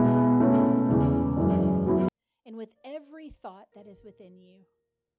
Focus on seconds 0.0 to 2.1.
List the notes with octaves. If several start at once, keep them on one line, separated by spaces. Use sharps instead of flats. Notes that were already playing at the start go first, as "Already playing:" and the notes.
Already playing: B2 G#3 B3 E4
B2 A3 C#4 E4
E2 C#3 E3 G#3
F#2 E3 G#3 D4
F#3 B3 E4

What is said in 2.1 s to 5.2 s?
and with every thought that is within you.